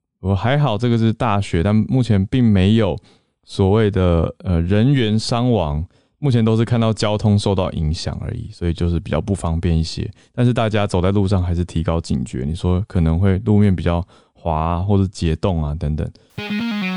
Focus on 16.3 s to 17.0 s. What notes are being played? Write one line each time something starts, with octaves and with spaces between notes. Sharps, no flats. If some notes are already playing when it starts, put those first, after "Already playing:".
G#3
G#3
A#3
G#3
F#3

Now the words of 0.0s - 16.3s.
我还好，这个是大雪，但目前并没有所谓的呃人员伤亡，目前都是看到交通受到影响而已，所以就是比较不方便一些。但是大家走在路上还是提高警觉，你说可能会路面比较滑或者结冻啊等等，